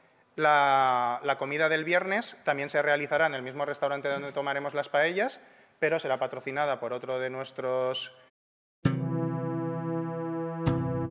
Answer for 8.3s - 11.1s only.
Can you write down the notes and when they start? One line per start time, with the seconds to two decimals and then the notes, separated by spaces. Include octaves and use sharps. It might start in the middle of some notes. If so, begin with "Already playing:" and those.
8.85 C3 D#3 E3 F#3
10.66 D1 G1 C3